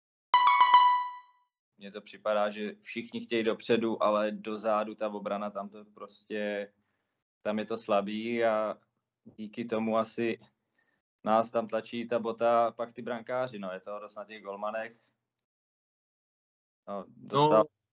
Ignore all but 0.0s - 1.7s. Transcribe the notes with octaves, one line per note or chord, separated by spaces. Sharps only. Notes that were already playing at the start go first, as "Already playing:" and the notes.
B5
C#6
B5
B5